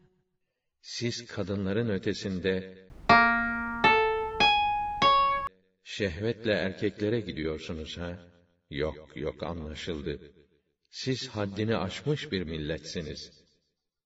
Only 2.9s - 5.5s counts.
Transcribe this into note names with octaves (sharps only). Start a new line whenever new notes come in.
A#3
A4
G#5
C#5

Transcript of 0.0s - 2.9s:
Siz kadınların ötesinde